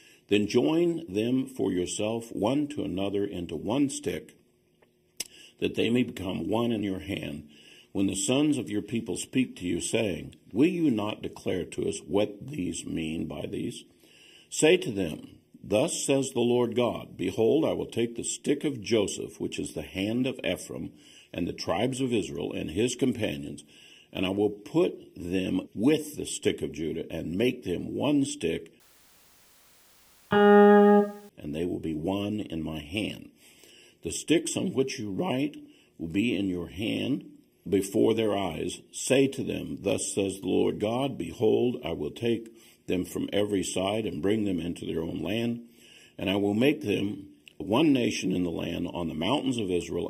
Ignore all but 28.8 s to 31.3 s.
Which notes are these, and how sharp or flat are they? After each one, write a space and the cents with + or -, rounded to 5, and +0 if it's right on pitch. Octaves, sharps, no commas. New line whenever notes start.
G#3 -20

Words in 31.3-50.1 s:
and they will be one in my hand. The sticks on which you write will be in your hand, before their eyes, say to them, Thus says the Lord God, Behold, I will take them from every side and bring them into their own land, and I will make them one nation in the land on the mountains of Israel,